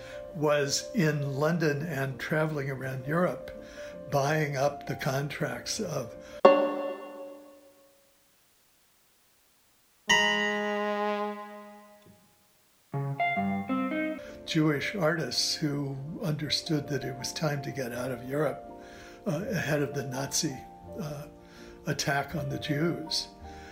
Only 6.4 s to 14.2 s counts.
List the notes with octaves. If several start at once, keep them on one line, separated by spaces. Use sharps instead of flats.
D4 C#5
G#3 A#5 B5
C#3
F5
G2
C4
D#4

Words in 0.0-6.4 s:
was in London and traveling around Europe, buying up the contracts of